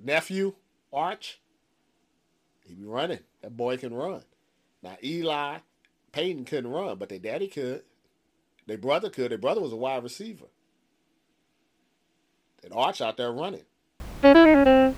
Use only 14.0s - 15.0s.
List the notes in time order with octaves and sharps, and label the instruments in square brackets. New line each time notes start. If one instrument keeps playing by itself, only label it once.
[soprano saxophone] C#4
E4
D#4
C#4
C4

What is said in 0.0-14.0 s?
Nephew Arch. He be running. That boy can run. Now Eli, Peyton couldn't run, but their daddy could. Their brother could. Their brother was a wide receiver. And Arch out there running.